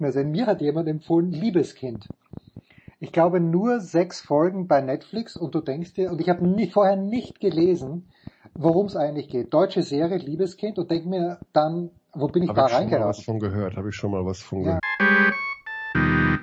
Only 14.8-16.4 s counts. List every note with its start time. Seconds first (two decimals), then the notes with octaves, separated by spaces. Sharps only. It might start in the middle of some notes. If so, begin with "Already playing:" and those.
14.83 G#5 A5 C6
15.00 G3 G#3 G4 B4 C#5
15.32 C#6
15.67 A5
15.95 D#2 B2 D#3 F3 G3